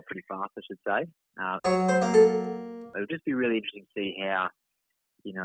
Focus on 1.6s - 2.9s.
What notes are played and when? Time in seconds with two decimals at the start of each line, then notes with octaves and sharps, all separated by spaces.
1.65 F#3 C#5
1.89 C5
2.02 A#3
2.14 A4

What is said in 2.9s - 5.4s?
it'll just be really interesting to see how you know